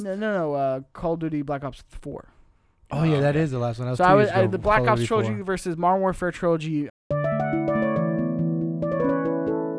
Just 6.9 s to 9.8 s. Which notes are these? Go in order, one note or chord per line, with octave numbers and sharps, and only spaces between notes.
D3 D5
E5
A3
F#5
E4
D5
A3
C#5
E3 D5
B3
E3
E4
E4 D5
C#5
B4
C#4 C#5
E4 B4
E4 A4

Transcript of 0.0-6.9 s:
no, no, no, uh, Call of Duty Black Ops Four. Oh yeah, that is the last one. That was So I was years I, the Black Call Ops trilogy 4. versus Modern Warfare trilogy.